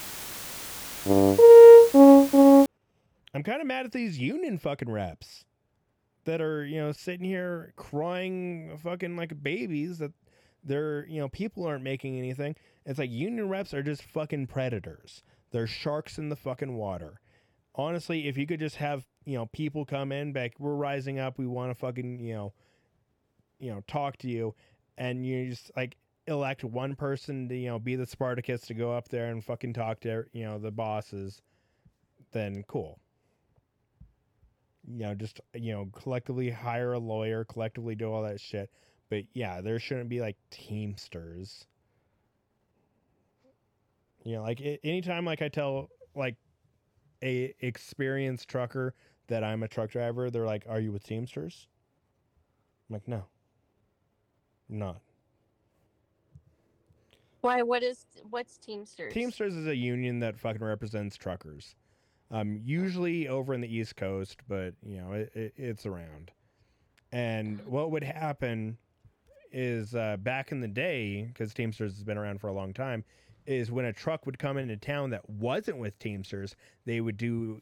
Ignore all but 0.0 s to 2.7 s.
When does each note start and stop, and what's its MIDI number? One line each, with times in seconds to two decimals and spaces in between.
1.06 1.31 43
1.39 1.82 70
1.94 2.21 61
2.33 2.61 61